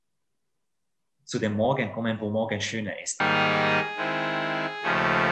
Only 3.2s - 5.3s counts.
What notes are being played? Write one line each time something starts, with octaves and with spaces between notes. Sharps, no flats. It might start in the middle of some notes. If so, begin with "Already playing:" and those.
Already playing: G#2 D#3 G3 A#3 D#4 G#4
D#3 G#3 C4 E4
D#2 C#3 F3 A3 A4